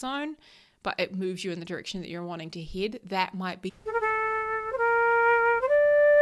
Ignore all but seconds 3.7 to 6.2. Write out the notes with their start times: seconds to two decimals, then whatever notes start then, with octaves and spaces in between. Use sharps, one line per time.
3.86 A4
3.93 A#4
4.01 A4
4.73 C5
4.78 A#4
5.61 C5
5.69 D5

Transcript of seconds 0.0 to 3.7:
zone but it moves you in the direction that you're wanting to head, that might be